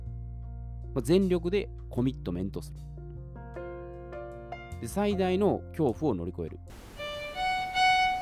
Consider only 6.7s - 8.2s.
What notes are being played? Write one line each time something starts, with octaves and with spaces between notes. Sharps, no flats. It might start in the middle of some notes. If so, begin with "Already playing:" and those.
D5
F#5
F#5